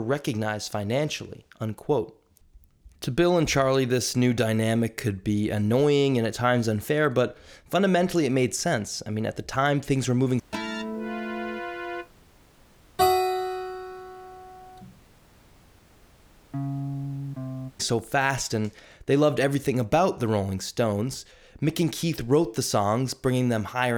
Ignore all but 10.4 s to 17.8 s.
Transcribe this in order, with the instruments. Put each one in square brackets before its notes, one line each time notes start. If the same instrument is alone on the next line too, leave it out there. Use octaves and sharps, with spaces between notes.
[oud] A3 E4 [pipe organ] A5 A#5 F6
[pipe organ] F4 B4
[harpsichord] F#4 E5 D#6
[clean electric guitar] C#3
C3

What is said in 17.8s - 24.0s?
so fast and they loved everything about the Rolling Stones. Mick and Keith wrote the songs, bringing them higher